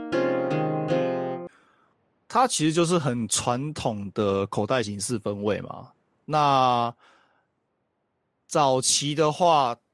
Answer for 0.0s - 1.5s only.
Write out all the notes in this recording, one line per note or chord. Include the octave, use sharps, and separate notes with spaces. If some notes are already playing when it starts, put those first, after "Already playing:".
Already playing: A#3 D#4
C3 F3 G#3 C#4 F4
D#3 G#3
C3 F3 G#3